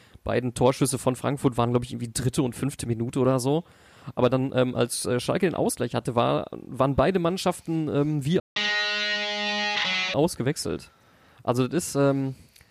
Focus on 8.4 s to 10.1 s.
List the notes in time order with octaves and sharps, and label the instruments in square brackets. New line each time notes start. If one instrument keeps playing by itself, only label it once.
[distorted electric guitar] G#3
F#3